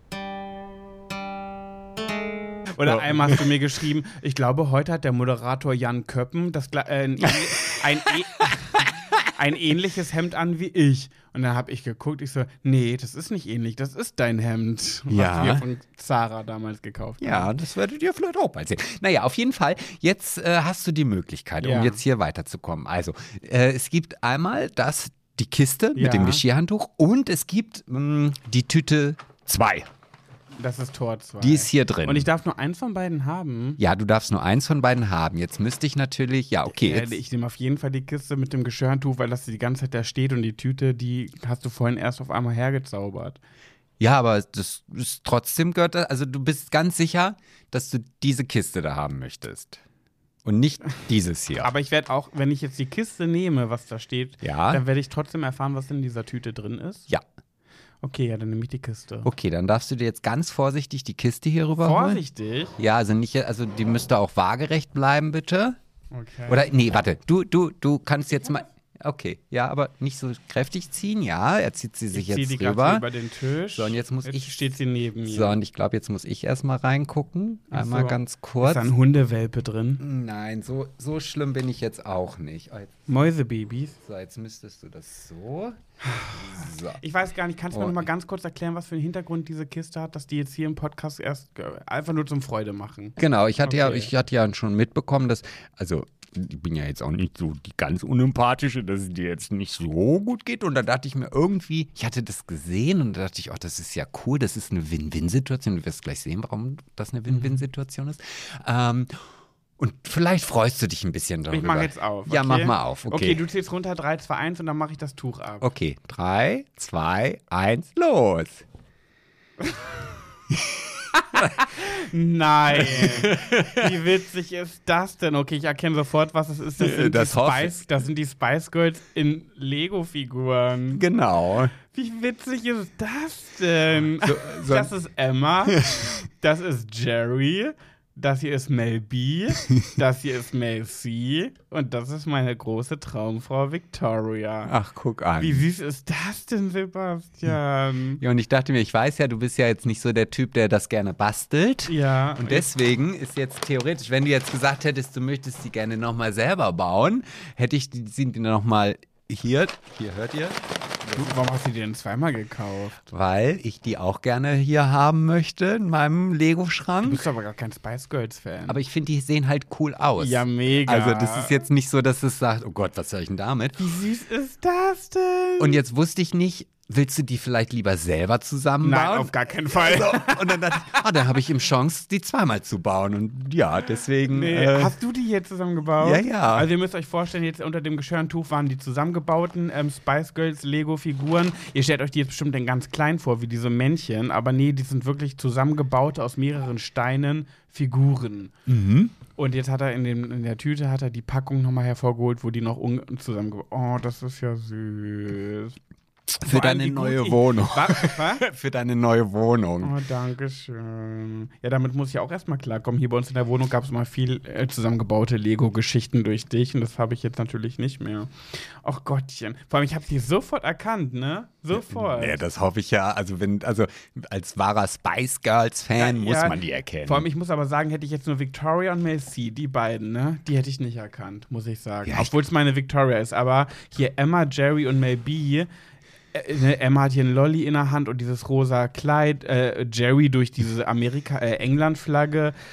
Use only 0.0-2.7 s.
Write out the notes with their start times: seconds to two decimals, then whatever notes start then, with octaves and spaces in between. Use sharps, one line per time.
0.12 G3
1.10 G3
1.97 A3
2.08 G#3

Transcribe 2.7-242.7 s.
Oder So. einmal hast du mir geschrieben, ich glaube, heute hat der Moderator Jan Köppen das, äh, ein, ein, ein, ähnliches Hemd an wie ich. Und dann habe ich geguckt, ich so, nee, das ist nicht ähnlich, das ist dein Hemd, was Ja. wir von Zara damals gekauft haben. Ja, das werdet ihr vielleicht auch bald sehen. Naja, auf jeden Fall, jetzt äh, hast du die Möglichkeit, um Ja. jetzt hier weiterzukommen. Also, äh, es gibt einmal das, die Kiste Ja. mit dem Geschirrhandtuch und es gibt mh, die Tüte 2. Das ist Tor 2. Die ist hier drin. Und ich darf nur eins von beiden haben. ja, du darfst nur eins von beiden haben. Jetzt müsste ich natürlich, ja, okay. Jetzt, ich nehme auf jeden Fall die Kiste mit dem Geschirrhandtuch, weil das die ganze Zeit da steht und die Tüte, die hast du vorhin erst auf einmal hergezaubert. ja, aber das ist trotzdem gehört, also du bist ganz sicher, dass du diese Kiste da haben möchtest. Und nicht dieses hier. Aber ich werde auch, wenn ich jetzt die Kiste nehme, was da steht, Ja. dann werde ich trotzdem erfahren, was in dieser Tüte drin ist. ja. Okay, ja, dann nehme ich die Kiste. Okay, dann darfst du dir jetzt ganz vorsichtig die Kiste hier rüberholen. Vorsichtig. Ja, also nicht, also die müsste auch waagerecht bleiben, bitte. Okay. Oder, nee, warte, du, du, du kannst jetzt mal, okay, ja, aber nicht so kräftig ziehen, ja, er zieht sie sich ich jetzt die gerade rüber. über den Tisch. So, und jetzt muss jetzt ich- steht sie neben mir. So, und ich glaube, jetzt muss ich erstmal reingucken, einmal So. ganz Ist kurz. da ein Hundewelpe drin? Nein, so, so schlimm bin ich jetzt auch nicht. Oh, Mäusebabys? so, jetzt müsstest du das so. So. Ich weiß gar nicht, kannst du mir Oh. noch mal ganz kurz erklären, was für einen Hintergrund diese Kiste hat, dass die jetzt hier im Podcast erst äh, einfach nur zum Freude machen? Genau, ich hatte ja, Okay. ich hatte ja schon mitbekommen, dass, also ich bin ja jetzt auch nicht so die ganz unempathische, dass es dir jetzt nicht so gut geht. Und da dachte ich mir irgendwie, ich hatte das gesehen und da dachte ich, oh, das ist ja cool, das ist eine Win-Win-Situation. Du wirst gleich sehen, warum das eine Win-Win-Situation ist. Ähm, und vielleicht freust du dich ein bisschen darüber. Ich mache jetzt auf. Ja, okay? mach mal auf. Okay. Okay, du zählst runter 3, 2, 1 und dann mache ich das Tuch ab. Okay, drei, zwei, eins, los. Nein. Wie witzig ist das denn? Okay, ich erkenne sofort, was es ist. Das sind, Das die, Spice, das sind die Spice Girls in Lego-Figuren. Genau. Wie witzig ist das denn? so- das ist Emma. Das ist Jerry. Das hier ist Mel B. Das hier ist Mel C. Und das ist meine große Traumfrau Victoria. Ach, guck an. Wie süß ist das denn, Sebastian? Ja, und ich dachte mir, ich weiß ja, du bist ja jetzt nicht so der Typ, der das gerne bastelt. Ja. Und deswegen ist jetzt theoretisch, wenn du jetzt gesagt hättest, du möchtest die gerne nochmal selber bauen, hätte ich die, nochmal hier, hier hört ihr, Du, warum hast du die denn zweimal gekauft? weil ich die auch gerne hier haben möchte in meinem Du Lego-Schrank. bist aber gar kein Spice Girls-Fan. Aber ich finde, die sehen halt cool aus. Ja, mega. Also das ist jetzt nicht so, dass es sagt, oh Gott, was soll ich denn damit? Wie süß ist das denn? Und jetzt wusste ich nicht, willst du die vielleicht lieber selber zusammenbauen? Nein, auf gar keinen Fall. So, und dann dachte ich, ah, dann habe ich ihm Chance, die zweimal zu bauen. Und ja, deswegen. Nee, äh, hast du die jetzt zusammengebaut? Ja, ja. Also ihr müsst euch vorstellen, jetzt unter dem Geschirrtuch waren die zusammengebauten ähm, Spice Girls Lego-Figuren. Ihr stellt euch die jetzt bestimmt in ganz klein vor, wie diese Männchen, aber nee, die sind wirklich zusammengebaute aus mehreren Steinen Figuren. mhm. Und jetzt hat er in, dem, in der Tüte hat er die Packung nochmal hervorgeholt, wo die noch zusammengebaut Oh, das ist ja süß. Für deine neue Wohnung. Was? Was? Für deine neue Wohnung. Oh, danke schön. Ja, damit muss ich auch erstmal klarkommen. Hier bei uns in der Wohnung gab es mal viel äh, zusammengebaute Lego-Geschichten durch dich und das habe ich jetzt natürlich nicht mehr. Ach Gottchen. Vor allem, ich habe sie sofort erkannt, ne? Sofort. Ja, das hoffe ich ja. Also, wenn, also als wahrer Spice Girls-Fan muss Ja, man die erkennen. Vor allem, ich muss aber sagen, hätte ich jetzt nur Victoria und C, die beiden, ne? Die hätte ich nicht erkannt, muss ich sagen. Ja, Obwohl es meine Victoria ist. Aber hier Emma, Jerry und Mel B. Äh, ne, Emma hat hier einen Lolly in der Hand und dieses rosa Kleid. Äh, Jerry durch diese Amerika, äh, England-Flagge